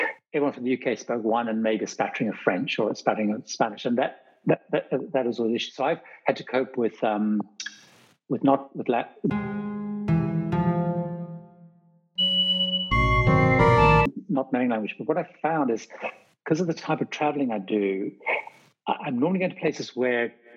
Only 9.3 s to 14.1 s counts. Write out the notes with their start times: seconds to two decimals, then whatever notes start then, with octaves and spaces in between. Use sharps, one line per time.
9.31 G#3
10.08 E3
10.52 F3
12.18 F#3 F#7
12.91 A1 B2 C#6 C7
13.26 G1 D#3 F#3 C4
13.59 G1 A#2 E3 A#4 D5 B5
13.77 A#1 A2 D#3 E3 A5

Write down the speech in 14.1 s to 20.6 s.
not knowing language. But what I found is because of the type of traveling I do, I'm normally going to places where